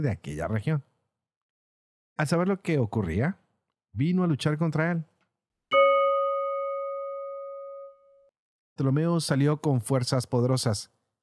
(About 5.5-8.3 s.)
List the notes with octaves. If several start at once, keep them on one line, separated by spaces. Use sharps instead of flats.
C#5 D#6 C#7 F#7